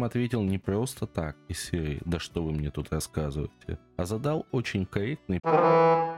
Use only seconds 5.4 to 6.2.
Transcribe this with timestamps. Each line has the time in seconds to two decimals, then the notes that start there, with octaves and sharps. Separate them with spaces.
5.45 E3
5.51 D#3
5.56 F3
5.61 E3